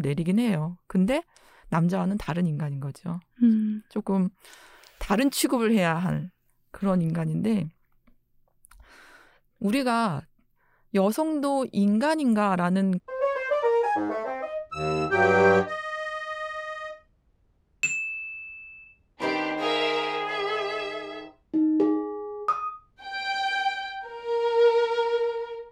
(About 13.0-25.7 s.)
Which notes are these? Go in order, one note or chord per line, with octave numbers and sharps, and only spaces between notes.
C5
C#5
C5
D5
A#4
G#5
G#2
A3
C4
D#5
D#2 E6
G2 F#3 G4 G5
D#5
E7
D#3 C4 D4 G4 C5 B5
G#4 A#4 E5 F5
E5
D#4
G#4
D#6
G5
A#4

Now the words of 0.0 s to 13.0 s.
내리긴 해요. 근데 남자와는 다른 인간인 거죠. 음. 조금 다른 취급을 해야 할 그런 인간인데 우리가 여성도 인간인가라는